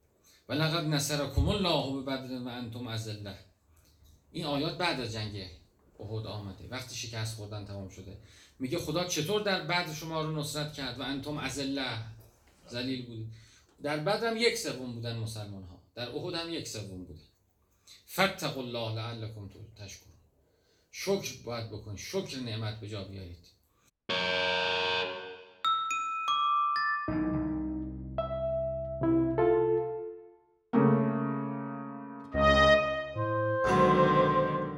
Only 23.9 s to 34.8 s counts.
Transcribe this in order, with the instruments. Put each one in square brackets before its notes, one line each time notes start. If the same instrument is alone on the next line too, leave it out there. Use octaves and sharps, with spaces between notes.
[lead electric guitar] A#4 C#5
[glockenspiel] E6
D#7
D6
A6
[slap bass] B1 B2 E3 [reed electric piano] D#4
[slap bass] C2
[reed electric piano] E5
C3 E4
F4 A4
[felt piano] C#3 A3 A#3
[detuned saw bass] C#2 [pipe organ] D#5
[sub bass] A2 [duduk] C5
[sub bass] B1 [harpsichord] G#2 F#3 B4 [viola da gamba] B2 D3 D#3